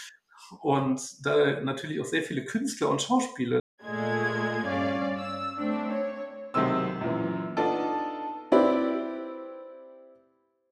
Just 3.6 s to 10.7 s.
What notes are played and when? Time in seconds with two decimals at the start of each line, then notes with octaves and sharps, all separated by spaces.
3.84 A#2 G#3 A3 G#6
4.65 G2 C#4 D5 F5
5.17 E6
5.57 A3 C4 D4
5.92 C#5
6.54 B1 C3 D#3 G#3 C4 E6
7.01 F#2 A#2 E3
7.57 B3 D4 D#4 F4 A4
8.52 C4 E4 G4 B4 D5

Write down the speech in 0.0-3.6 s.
Und da natürlich auch sehr viele Künstler und Schauspieler